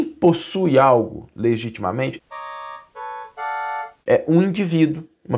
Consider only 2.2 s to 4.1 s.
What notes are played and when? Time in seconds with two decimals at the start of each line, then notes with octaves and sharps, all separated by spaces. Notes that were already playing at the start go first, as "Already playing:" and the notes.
2.31 C#5 D#5 A#5 D6
2.95 A4 B4 C#5
3.37 A4 D5 F5 F#5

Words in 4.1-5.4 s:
é um indivíduo, uma